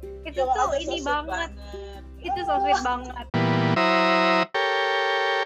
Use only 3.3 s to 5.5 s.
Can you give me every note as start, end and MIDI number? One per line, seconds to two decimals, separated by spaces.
3.34 3.74 46
3.34 3.74 52
3.34 3.74 55
3.34 3.74 59
3.76 4.43 54
3.76 4.43 64
3.76 4.43 72
3.76 4.43 76
3.76 4.43 82
3.76 4.43 87
4.54 5.43 67
4.54 5.43 69
4.54 5.43 70
4.54 5.43 73
4.54 5.43 79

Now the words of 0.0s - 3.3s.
Itu Iya, tuh makanya so ini sweet banget. itu so sweet banget.